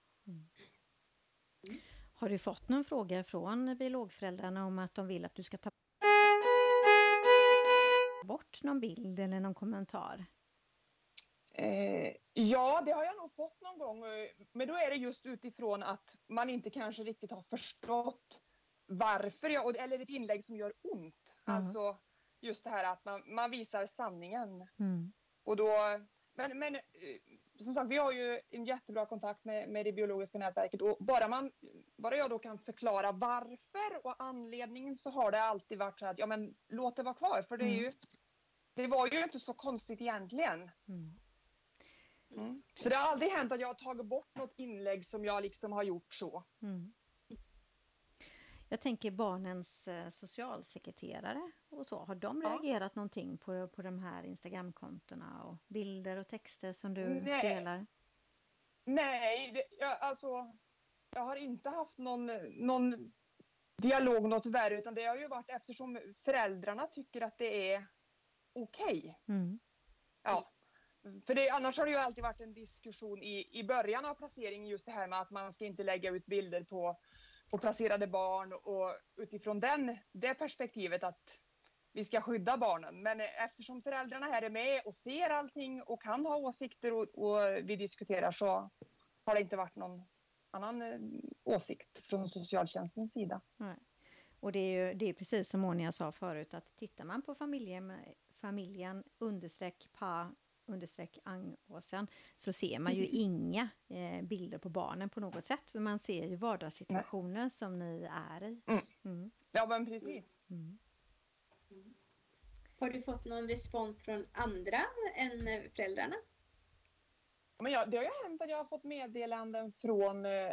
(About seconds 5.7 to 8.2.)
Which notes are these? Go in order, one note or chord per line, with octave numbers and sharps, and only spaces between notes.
G#4
B4
G#4
B4
B4